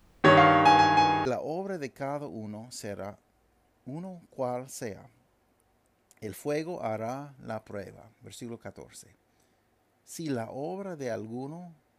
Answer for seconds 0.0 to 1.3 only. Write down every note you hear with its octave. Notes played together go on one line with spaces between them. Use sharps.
G2 D#3 C#5
F5
G#5
G#5
G#5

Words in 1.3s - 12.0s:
la obra de cada uno será uno cual sea. El fuego hará la prueba. Versículo 14. Si la obra de alguno